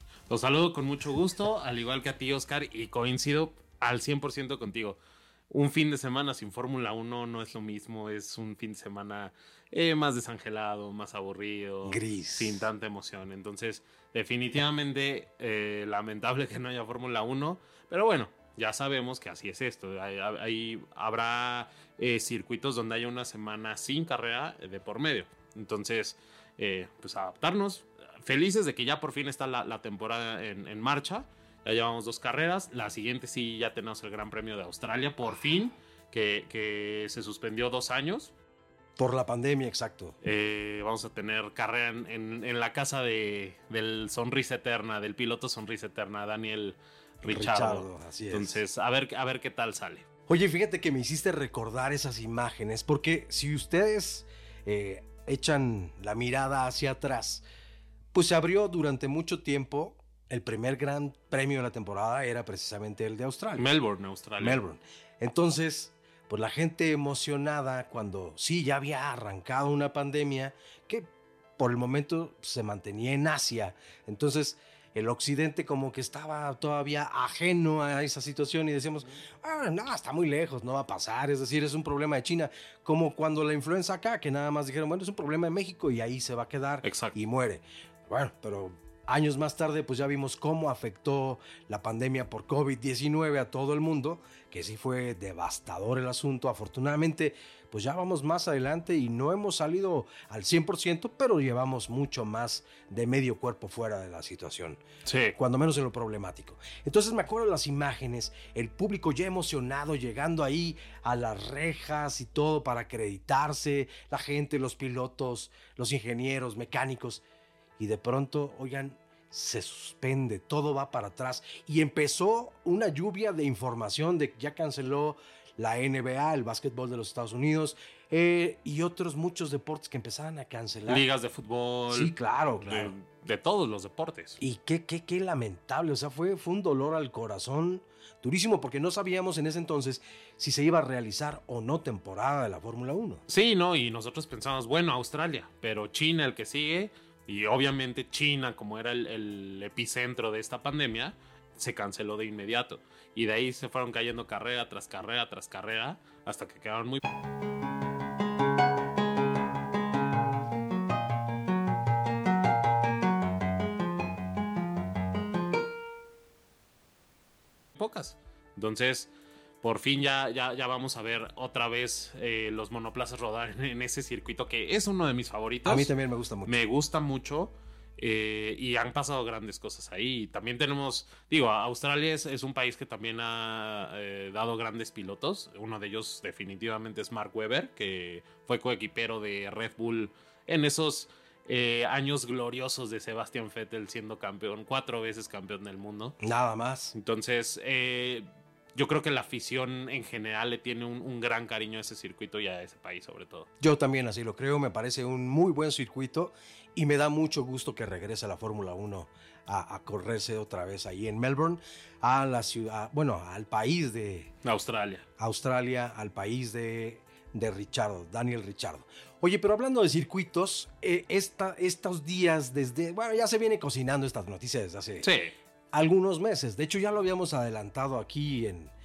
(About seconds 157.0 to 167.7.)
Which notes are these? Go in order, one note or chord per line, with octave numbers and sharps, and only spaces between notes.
C#2 G#5
C#2
G#3
C#3
C#2
C#2
G#3
C#3
C#2 F#5
C#2
G#3
C#3
C#2
C#2
G#3
C#3
A#2
A#2
A#3
F#3
A#2 D#5
A#2
A#3
F#3
A#2
A#2
A#3
F#3
A#2 F5
A#2
A#3
F#3
F#2
F#2
G#3
F3
F#2 G#5
F#2
G#3
F3
F#2
F#2
G#3
F3
A#4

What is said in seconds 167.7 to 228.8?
pocas. Entonces, por fin ya, ya, ya vamos a ver otra vez eh, los monoplazas rodar en, en, ese circuito que es uno de mis favoritos. A mí también me gusta mucho. Me gusta mucho. Eh, y han pasado grandes cosas ahí. También tenemos, digo, Australia es, un país que también ha eh, dado grandes pilotos. Uno de ellos definitivamente es Mark Webber, que fue coequipero de Red Bull en esos eh, años gloriosos de Sebastian Vettel siendo campeón, cuatro veces campeón del mundo. Nada más. Entonces, yo creo que la afición en general le tiene un, gran cariño a ese circuito y a ese país sobre todo. Yo también así lo creo, me parece un muy buen circuito y me da mucho gusto que regrese la Fórmula 1 a, correrse otra vez ahí en Melbourne, a la ciudad, bueno, al país de Australia. Australia, al país de, de Richardo, Daniel Richardo. Oye, pero hablando de circuitos, eh, estos días desde, bueno, ya se viene cocinando estas noticias desde hace sí algunos meses. De hecho, ya lo habíamos adelantado aquí en